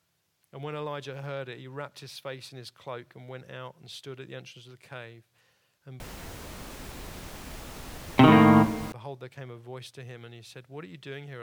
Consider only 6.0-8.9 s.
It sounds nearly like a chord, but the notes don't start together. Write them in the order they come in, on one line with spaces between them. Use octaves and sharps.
C3 D#3 A2 A#3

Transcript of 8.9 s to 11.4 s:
behold, there came a voice to him, and he said, What are you doing here,